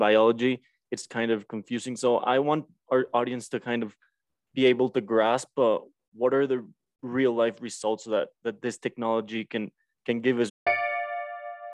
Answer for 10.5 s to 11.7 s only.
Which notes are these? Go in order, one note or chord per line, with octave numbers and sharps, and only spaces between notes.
D5 F5 C#7 D7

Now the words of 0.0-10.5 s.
biology, it's kind of confusing. So I want our audience to kind of be able to grasp uh, what are the real life results that that this technology can can give us.